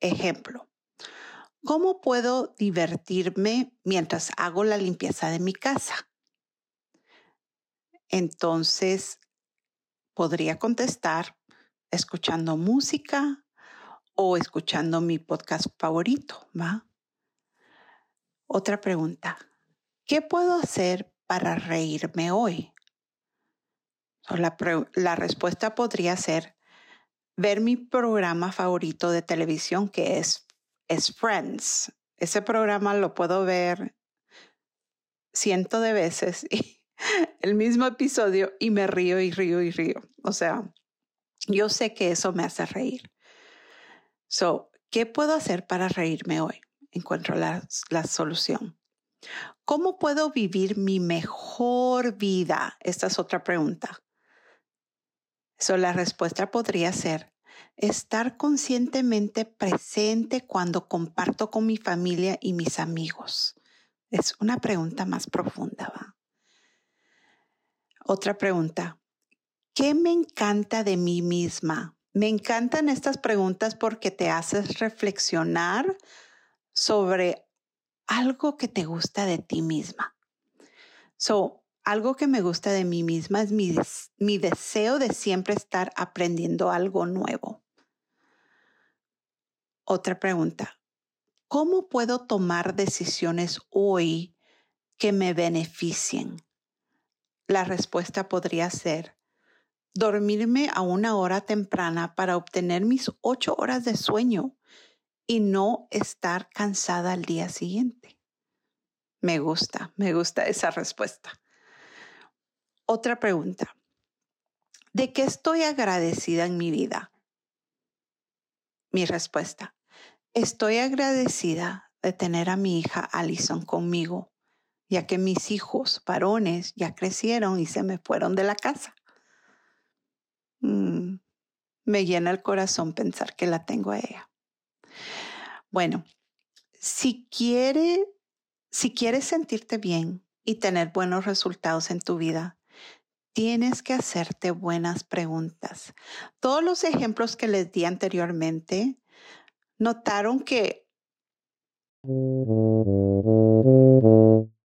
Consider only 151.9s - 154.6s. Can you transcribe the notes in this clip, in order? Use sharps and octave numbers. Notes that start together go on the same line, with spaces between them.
C3
A2
G2
A2
C3
A2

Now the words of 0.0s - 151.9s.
Ejemplo, ¿Cómo puedo divertirme mientras hago la limpieza de mi casa? Entonces, podría contestar escuchando música o escuchando mi podcast favorito, ¿va? Otra pregunta. ¿Qué puedo hacer para reírme hoy? la, respuesta podría ser ver mi programa favorito de televisión que es es Friends. Ese programa lo puedo ver cientos de veces y el mismo episodio y me río y río y río. O sea, yo sé que eso me hace reír. So, ¿qué puedo hacer para reírme hoy? Encuentro la, la solución. ¿Cómo puedo vivir mi mejor vida? Esta es otra pregunta. So, la respuesta podría ser estar conscientemente presente cuando comparto con mi familia y mis amigos? Es una pregunta más profunda. ¿va? Otra pregunta. ¿Qué me encanta de mí misma? Me encantan estas preguntas porque te haces reflexionar sobre algo que te gusta de ti misma. So, algo que me gusta de mí misma es mi, mi deseo de siempre estar aprendiendo algo nuevo. Otra pregunta. ¿Cómo puedo tomar decisiones hoy que me beneficien? La respuesta podría ser dormirme a una hora temprana para obtener mis ocho horas de sueño y no estar cansada al día siguiente. Me gusta, me gusta esa respuesta. Otra pregunta. ¿De qué estoy agradecida en mi vida? Mi respuesta. Estoy agradecida de tener a mi hija Allison conmigo, ya que mis hijos varones ya crecieron y se me fueron de la casa. Mm, me llena el corazón pensar que la tengo a ella. Bueno, si quiere, si quieres sentirte bien y tener buenos resultados en tu vida, tienes que hacerte buenas preguntas. Todos los ejemplos que les di anteriormente, notaron que,